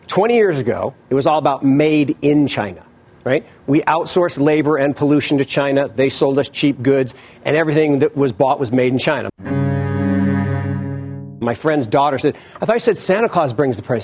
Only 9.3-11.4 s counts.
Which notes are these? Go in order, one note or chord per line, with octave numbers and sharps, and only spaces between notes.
G2 C#3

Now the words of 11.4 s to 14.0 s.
My friend's daughter said, I thought you said Santa Claus brings the price.